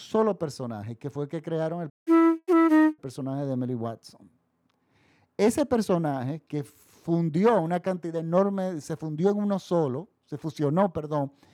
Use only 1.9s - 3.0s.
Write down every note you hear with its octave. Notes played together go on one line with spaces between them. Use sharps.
E4
F#4
E4
D#4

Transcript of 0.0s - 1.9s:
solo personaje, que fue el que crearon el